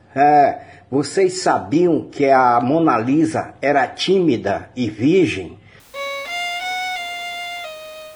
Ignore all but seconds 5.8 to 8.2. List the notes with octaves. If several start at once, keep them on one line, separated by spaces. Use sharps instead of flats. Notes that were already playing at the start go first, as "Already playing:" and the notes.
C#5
F5
F#5
F5
D#5